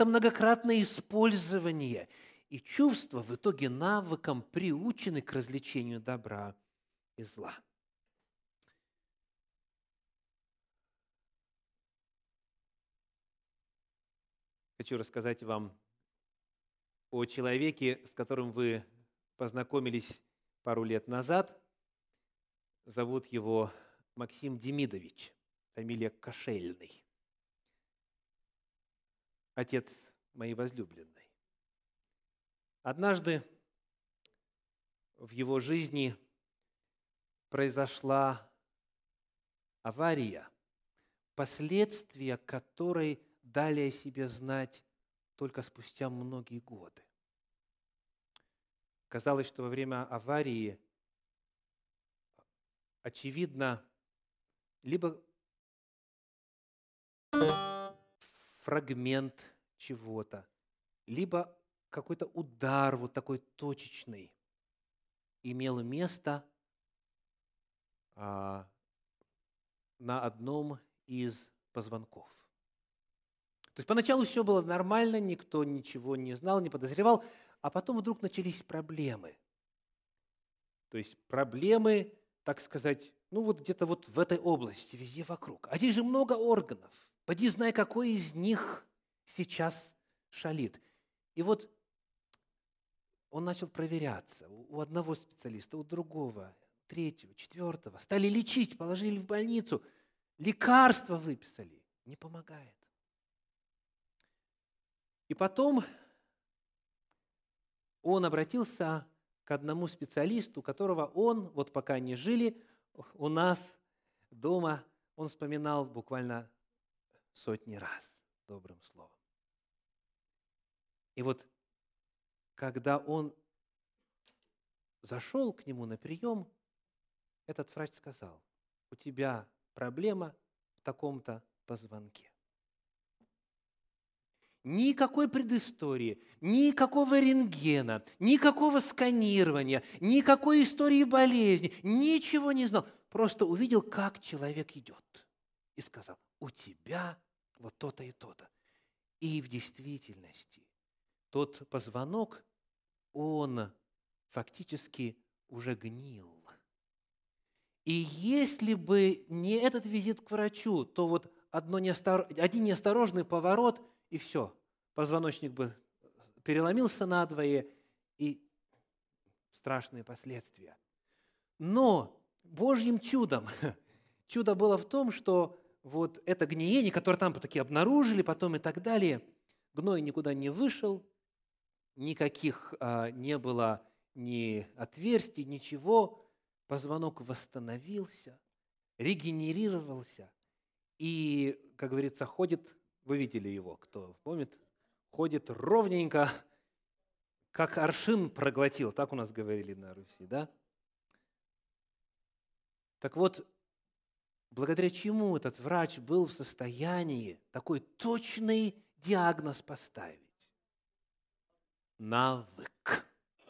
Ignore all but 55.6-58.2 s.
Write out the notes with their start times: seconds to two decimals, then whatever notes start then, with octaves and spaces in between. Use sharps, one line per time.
57.33 D4
57.41 D#3
57.49 G3